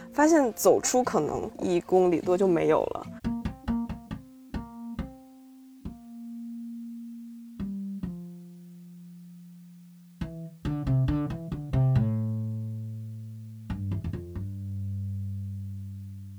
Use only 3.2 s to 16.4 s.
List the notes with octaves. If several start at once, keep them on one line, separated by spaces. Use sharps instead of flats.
A#3
C4
A#3
A#3
C4
A#3
C4
A#3
G3
F3
E3
D3
C3
D3
E3
D3
C3
A2
G2
E2
E2
F2
G2